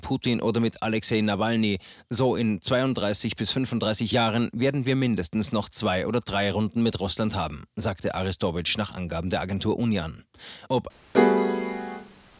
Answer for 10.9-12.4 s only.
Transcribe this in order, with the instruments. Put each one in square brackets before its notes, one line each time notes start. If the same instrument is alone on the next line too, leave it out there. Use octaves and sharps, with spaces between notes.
[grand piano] G3 A3 B3 F#4 G#4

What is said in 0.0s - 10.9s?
Putin oder mit Alexei Nawalny. So in 32 bis 35 Jahren werden wir mindestens noch zwei oder drei Runden mit Russland haben, sagte Arestowitsch nach Angaben der Agentur Union. Ob